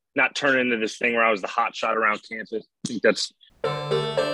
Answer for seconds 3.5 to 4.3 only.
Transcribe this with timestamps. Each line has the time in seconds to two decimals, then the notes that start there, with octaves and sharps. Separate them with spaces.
3.64 D3 A4 C5
3.91 A3 G4 A#4
4.17 D4 A4 C5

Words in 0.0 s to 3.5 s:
not turn into this thing where I was the hot shot around campus. I think that's